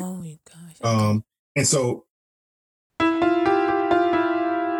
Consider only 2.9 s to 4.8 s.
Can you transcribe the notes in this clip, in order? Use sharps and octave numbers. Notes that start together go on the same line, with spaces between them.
E4
F4
G4
G4
F4
E4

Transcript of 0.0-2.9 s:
Oh, gosh. Um, and so